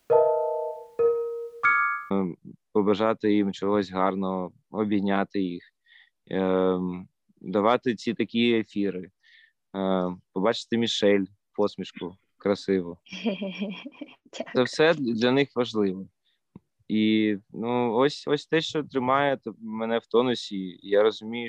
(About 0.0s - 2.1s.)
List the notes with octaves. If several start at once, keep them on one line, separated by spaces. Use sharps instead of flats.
A#4 B4 D#5 E5 A5
A#4
D6 D#6 F6 G#6 C#7